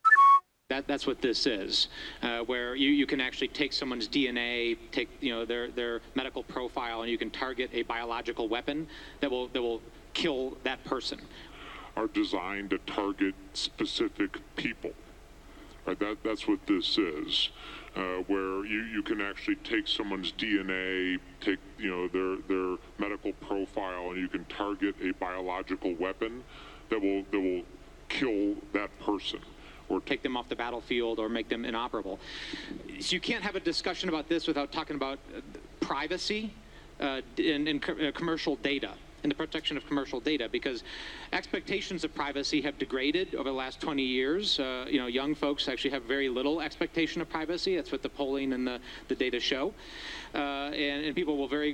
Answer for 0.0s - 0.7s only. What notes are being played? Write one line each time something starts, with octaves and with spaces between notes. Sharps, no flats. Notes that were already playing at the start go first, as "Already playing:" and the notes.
E6
A6
C#6